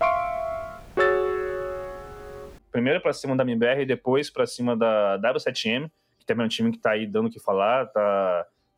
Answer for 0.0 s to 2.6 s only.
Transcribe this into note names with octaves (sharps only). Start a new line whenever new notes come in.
E5 F5 C6 C#6 D7
F#4 G#4 C#5 E6 A6